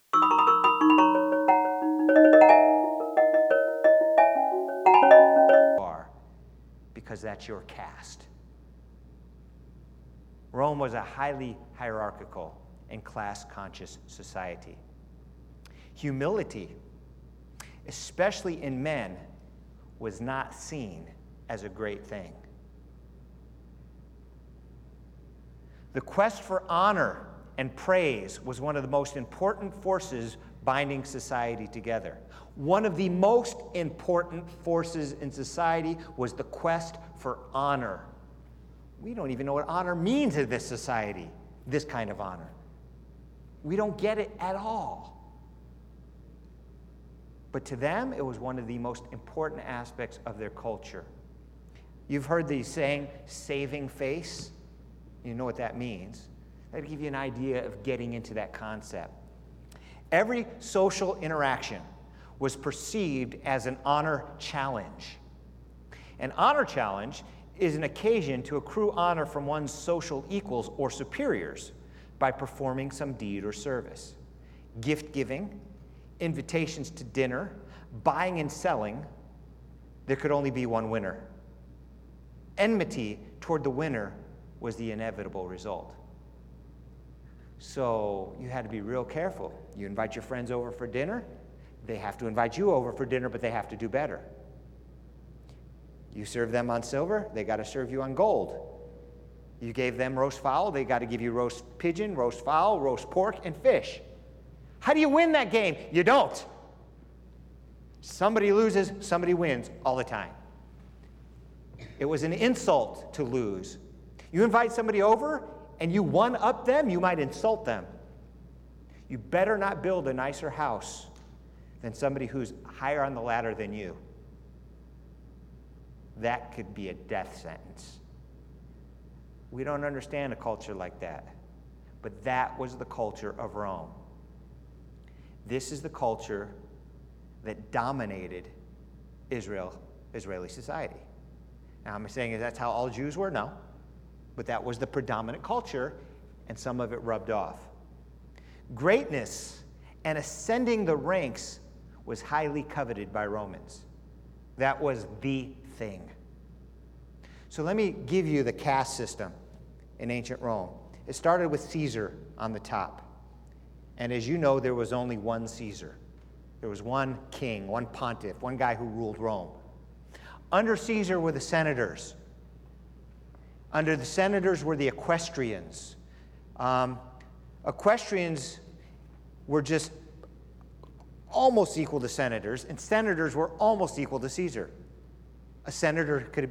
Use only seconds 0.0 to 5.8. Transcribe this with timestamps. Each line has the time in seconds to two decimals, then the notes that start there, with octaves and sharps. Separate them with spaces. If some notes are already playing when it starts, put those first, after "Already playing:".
0.13 D#4 C#6 E6
0.22 B5 D#6
0.30 A#4 A#5 C#6
0.38 B5 D#6
0.47 A#4 C#6 E6
0.64 A#4 B5 D#6
0.81 D#4 C#6
0.90 B5
0.98 C#5 A#5 C#6
1.15 C#5
1.32 C#5
1.48 C#5 F#5 A#5
1.65 C#5
1.82 D#4
1.99 D#4
2.09 C#5
2.16 D#4 D#5
2.25 C#5
2.33 A#4 D#5
2.41 F#5 A#5
2.49 A#4 E5 G#5
2.66 D#4
2.84 E4
3.00 A#4
3.17 E4 D#5 F#5
3.33 E4 D#5
3.50 A#4 C#5
3.67 E4
3.84 E4 D#5
4.01 E4
4.18 C#5 E5 G#5
4.35 C#4
4.52 F#4
4.68 C#5
4.85 F#4 F#5 A#5
4.94 G#5 B5
5.02 C#4 C#5
5.11 D#5
5.20 C#4
5.36 C#4
5.49 C#5
5.53 E4 D#5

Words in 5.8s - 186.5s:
are, because that's your caste. Rome was a highly hierarchical and class conscious society. Humility, especially in men, was not seen as a great thing. The quest for honor and praise was one of the most important forces binding society together. One of the most important forces in society was the quest for honor. We don't even know what honor means in this society, this kind of honor. We don't get it at all. But to them, it was one of the most important aspects of their culture. You've heard the saying, saving face. You know what that means. That'll give you an idea of getting into that concept. Every social interaction was perceived as an honor challenge. An honor challenge is an occasion to accrue honor from one's social equals or superiors by performing some deed or service. Gift giving, invitations to dinner, buying and selling, there could only be one winner. Enmity toward the winner was the inevitable result. So you had to be real careful. You invite your friends over for dinner, they have to invite you over for dinner, but they have to do better. You serve them on silver, they got to serve you on gold. You gave them roast fowl, they got to give you roast pigeon, roast fowl, roast pork, and fish. How do you win that game? You don't. Somebody loses, somebody wins all the time. It was an insult to lose. You invite somebody over and you one up them, you might insult them. You better not build a nicer house than somebody who's higher on the ladder than you. That could be a death sentence. We don't understand a culture like that. But that was the culture of Rome. This is the culture that dominated Israel, Israeli society. Now, I'm saying that's how all Jews were? No. But that was the predominant culture, and some of it rubbed off. Greatness and ascending the ranks was highly coveted by Romans. That was the thing. So let me give you the caste system in ancient Rome. It started with Caesar on the top. And as you know, there was only one Caesar. There was one king, one pontiff, one guy who ruled Rome. Under Caesar were the senators. Under the senators were the equestrians. Um, equestrians were just almost equal to senators, and senators were almost equal to Caesar. A senator could